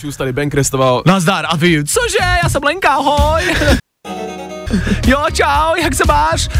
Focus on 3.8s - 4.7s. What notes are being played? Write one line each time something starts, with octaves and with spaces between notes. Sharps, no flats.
D#2 D#3 F#3 G#4
A3
D#4
C#4
D#4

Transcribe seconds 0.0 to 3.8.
Čus tady Ben Krestoval. Nazdar, a vy, cože, já jsem Lenka, ahoj,